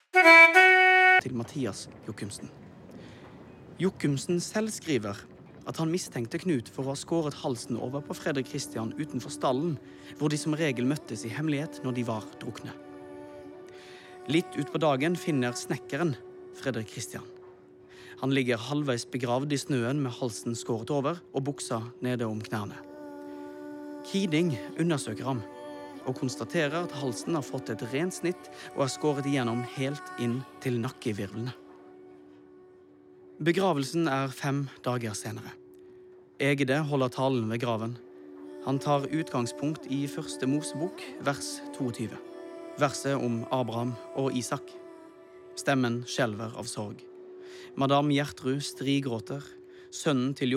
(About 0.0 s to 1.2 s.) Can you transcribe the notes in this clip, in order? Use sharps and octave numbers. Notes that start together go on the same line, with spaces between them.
F#4
E4
F#4